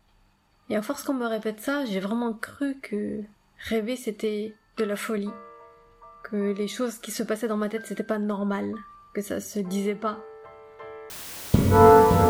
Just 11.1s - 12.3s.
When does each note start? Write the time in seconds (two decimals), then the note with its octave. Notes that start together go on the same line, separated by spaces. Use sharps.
11.54 F#2 C#4
11.71 A#3 A4 B4
12.10 E2 G2 B2 A#3 A4